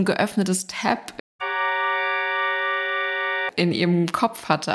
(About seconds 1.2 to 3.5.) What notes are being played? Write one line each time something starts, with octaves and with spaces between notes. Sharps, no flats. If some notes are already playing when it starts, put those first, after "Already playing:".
G4 C#5 F#5 A#5 D6